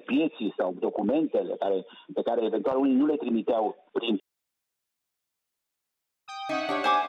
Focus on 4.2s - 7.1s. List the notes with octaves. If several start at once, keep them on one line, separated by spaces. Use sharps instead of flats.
G5 D#6
C#4 D#4 E5 F#5
D4 G4 C#5
C5 G#5 D6